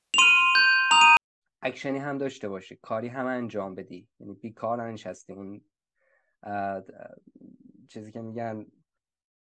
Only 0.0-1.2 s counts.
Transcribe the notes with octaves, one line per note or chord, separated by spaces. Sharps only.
F7
C6 F6 D#7
C6 G6
A#5 D#6 G6 F7
D#7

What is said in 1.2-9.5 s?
اکشنی هم داشته باشی کاری هم انجام بدی. یعنی بیکار ننشستی. اون چیزی که میگن